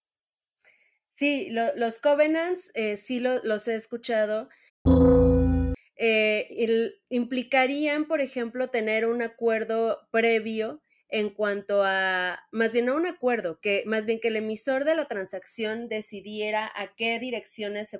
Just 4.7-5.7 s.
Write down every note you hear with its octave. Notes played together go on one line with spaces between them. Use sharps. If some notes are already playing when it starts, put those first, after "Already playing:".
A1 E2 C4 B4